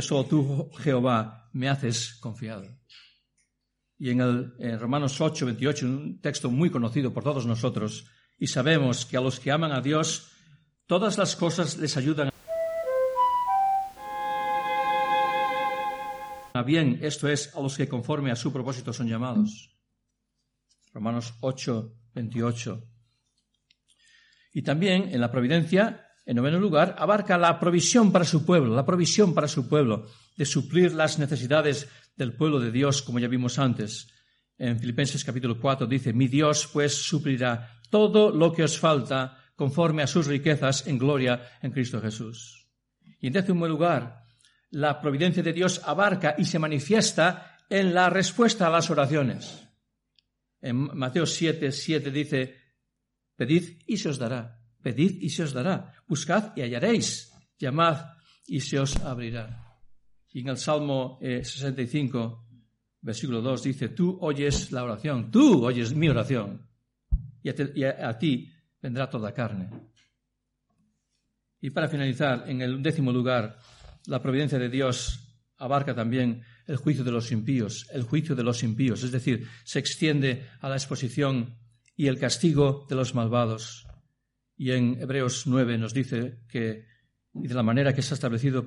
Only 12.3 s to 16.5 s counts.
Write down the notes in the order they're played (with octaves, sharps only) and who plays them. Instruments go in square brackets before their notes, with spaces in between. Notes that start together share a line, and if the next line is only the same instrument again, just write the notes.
[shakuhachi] E5
C5
B5
G5
[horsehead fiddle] C5 G#5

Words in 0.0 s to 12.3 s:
solo tú, Jehová, me haces confiado. Y en el en Romanos 8, 28, un texto muy conocido por todos nosotros, y sabemos que a los que aman a Dios, Todas las cosas les ayudan